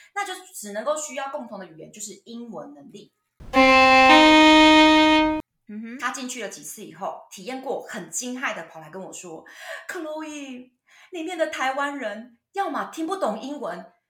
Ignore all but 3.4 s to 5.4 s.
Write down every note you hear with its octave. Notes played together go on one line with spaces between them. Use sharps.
C4
D#4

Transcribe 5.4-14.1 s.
嗯哼，他进去了几次以后，体验过很惊骇的，跑来跟我说：“克洛伊，里面的台湾人要么听不懂英文，